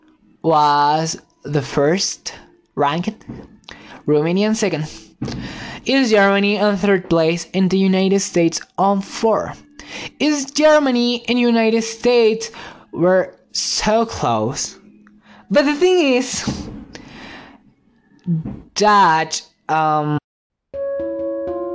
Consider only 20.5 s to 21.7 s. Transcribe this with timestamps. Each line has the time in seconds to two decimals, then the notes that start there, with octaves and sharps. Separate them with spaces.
20.74 C#5
21.00 E4
21.19 C#5
21.47 F4